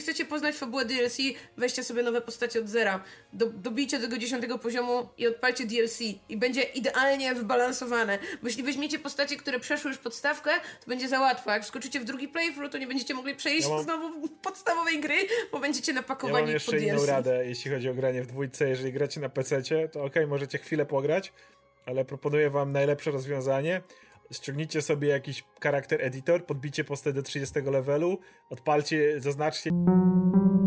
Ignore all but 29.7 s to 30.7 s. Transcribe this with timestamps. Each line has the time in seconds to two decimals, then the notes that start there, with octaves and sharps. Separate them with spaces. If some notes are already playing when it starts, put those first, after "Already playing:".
Already playing: F3
29.87 F#3
30.34 G3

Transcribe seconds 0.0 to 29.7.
chcecie poznać fabułę DLC, weźcie sobie nowe postacie od zera. Do, dobijcie tego 10 poziomu i odpalcie DLC. I będzie idealnie wybalansowane. Bo jeśli weźmiecie postacie, które przeszły już podstawkę, to będzie za łatwo. Jak wskoczycie w drugi playthrough, to nie będziecie mogli przejść ja mam... znowu podstawowej gry, bo będziecie napakowani ja mam jeszcze inną radę, jeśli chodzi o granie w dwójce. Jeżeli gracie na PC, to ok, możecie chwilę pograć, ale proponuję wam najlepsze rozwiązanie. Ściągnijcie sobie jakiś charakter editor, podbicie postać do 30 levelu, odpalcie, zaznaczcie